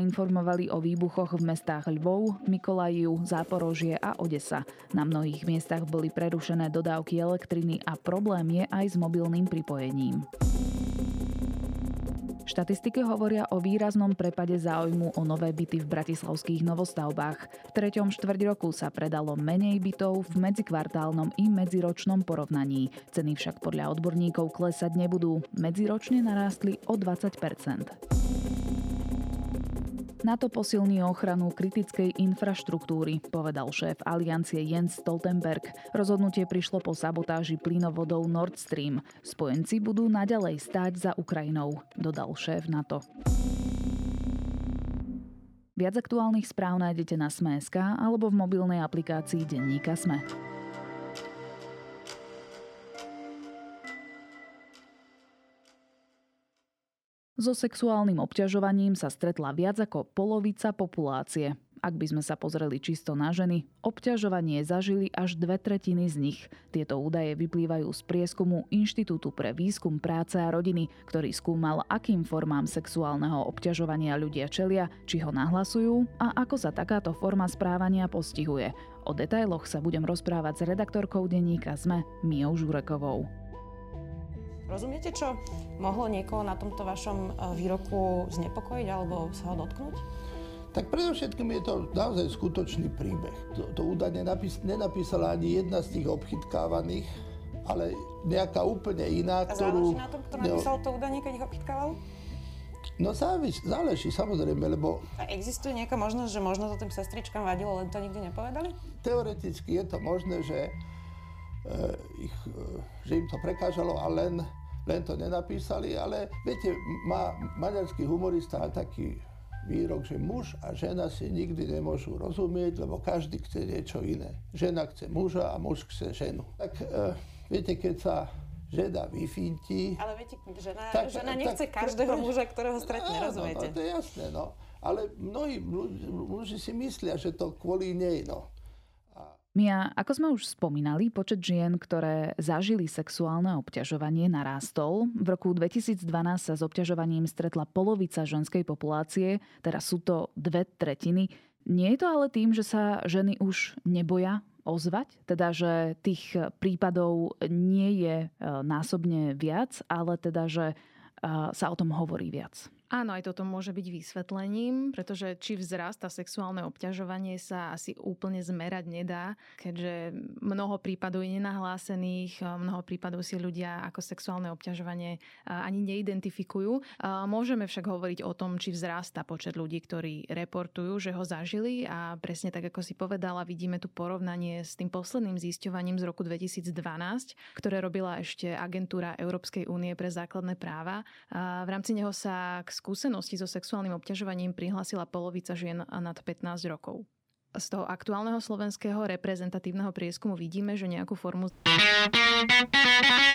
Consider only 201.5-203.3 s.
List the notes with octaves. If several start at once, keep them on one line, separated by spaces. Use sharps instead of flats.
E3
G#3
A#3
B3
C#4
B3
C#4
B3
C#4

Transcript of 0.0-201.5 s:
informovali o výbuchoch v mestách Lvov, Mikolajiu, Záporožie a Odesa. Na mnohých miestach boli prerušené dodávky elektriny a problém je aj s mobilným pripojením. Štatistiky hovoria o výraznom prepade záujmu o nové byty v bratislavských novostavbách. V treťom štvrť roku sa predalo menej bytov v medzikvartálnom i medziročnom porovnaní. Ceny však podľa odborníkov klesať nebudú. Medziročne narástli o 20 NATO posilní ochranu kritickej infraštruktúry, povedal šéf aliancie Jens Stoltenberg. Rozhodnutie prišlo po sabotáži plynovodov Nord Stream. Spojenci budú naďalej stáť za Ukrajinou, dodal šéf NATO. Viac aktuálnych správ nájdete na Sme.sk alebo v mobilnej aplikácii Denníka Sme. So sexuálnym obťažovaním sa stretla viac ako polovica populácie. Ak by sme sa pozreli čisto na ženy, obťažovanie zažili až dve tretiny z nich. Tieto údaje vyplývajú z prieskumu Inštitútu pre výskum práce a rodiny, ktorý skúmal, akým formám sexuálneho obťažovania ľudia čelia, či ho nahlasujú a ako sa takáto forma správania postihuje. O detailoch sa budem rozprávať s redaktorkou denníka ZME Mijou Žurekovou. Rozumiete, čo mohlo niekoho na tomto vašom e, výroku znepokojiť alebo sa ho dotknúť? Tak predovšetkým je to naozaj skutočný príbeh. To, to údajne napís, nenapísala ani jedna z tých obchytkávaných, ale nejaká úplne iná, A ktorú... na tom, kto napísal to údajne, keď ich obchytkával? No záleží, záleží samozrejme, lebo... A existuje nejaká možnosť, že možno to tým sestričkám vadilo, len to nikdy nepovedali? Teoreticky je to možné, že, e, ich, e, že im to prekážalo a len len to nenapísali, ale viete, má maďarský humorista taký výrok, že muž a žena si nikdy nemôžu rozumieť, lebo každý chce niečo iné. Žena chce muža a muž chce ženu. Tak e, viete, keď sa žena vyfinti... Ale viete, žena, tak, žena nechce tak, každého pre, muža, ktorého stretne, rozumiete? No, to je jasné, no. Ale mnohí muži si myslia, že to kvôli nej, no. Mia, ako sme už spomínali, počet žien, ktoré zažili sexuálne obťažovanie, narástol. V roku 2012 sa s obťažovaním stretla polovica ženskej populácie, teraz sú to dve tretiny. Nie je to ale tým, že sa ženy už neboja ozvať, teda že tých prípadov nie je e, násobne viac, ale teda že e, sa o tom hovorí viac. Áno, aj toto môže byť vysvetlením, pretože či vzrasta sexuálne obťažovanie sa asi úplne zmerať nedá, keďže mnoho prípadov je nenahlásených, mnoho prípadov si ľudia ako sexuálne obťažovanie ani neidentifikujú. Môžeme však hovoriť o tom, či vzrasta počet ľudí, ktorí reportujú, že ho zažili a presne tak, ako si povedala, vidíme tu porovnanie s tým posledným zisťovaním z roku 2012, ktoré robila ešte agentúra Európskej únie pre základné práva. V rámci neho sa k skúsenosti so sexuálnym obťažovaním prihlásila polovica žien nad 15 rokov z toho aktuálneho slovenského reprezentatívneho prieskumu vidíme, že nejakú formu